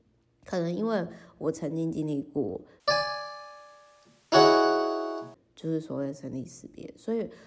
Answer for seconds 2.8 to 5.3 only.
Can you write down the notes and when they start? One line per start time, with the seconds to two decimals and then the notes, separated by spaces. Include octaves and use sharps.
2.88 D5 G#5
4.32 D#4 E4 F#4 G#4 C#5 F#5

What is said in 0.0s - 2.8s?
可能因为我曾经经历过，